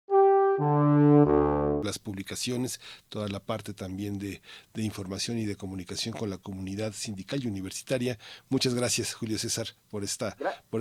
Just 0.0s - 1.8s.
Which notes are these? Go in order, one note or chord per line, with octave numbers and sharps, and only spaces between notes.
G4
D3
D2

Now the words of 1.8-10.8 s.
las publicaciones, toda la parte también de, de información y de comunicación con la comunidad sindical y universitaria. Muchas gracias, Julio César, por esta, por